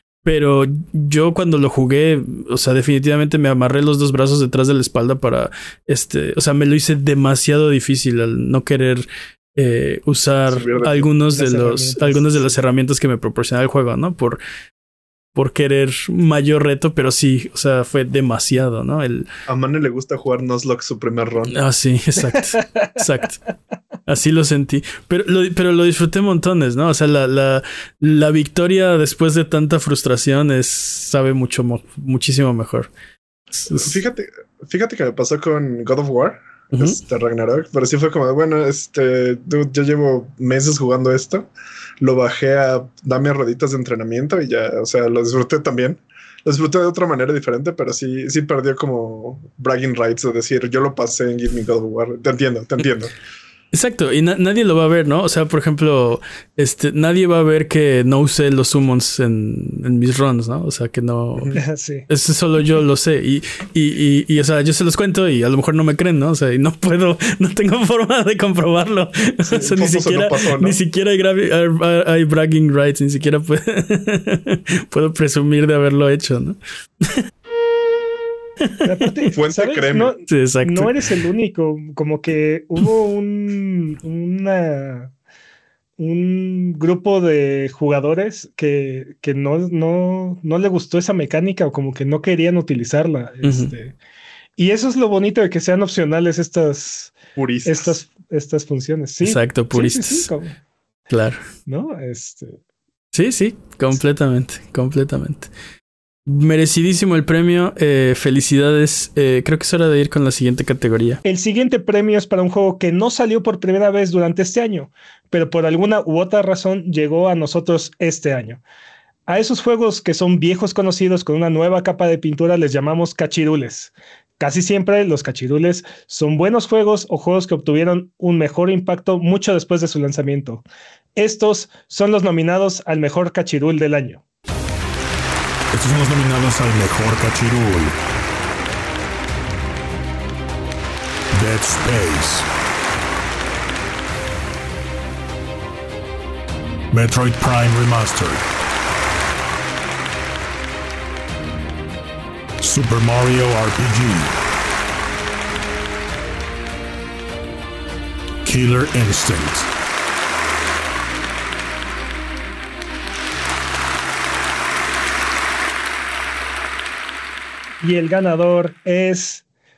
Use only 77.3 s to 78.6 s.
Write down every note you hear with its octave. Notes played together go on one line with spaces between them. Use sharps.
A#4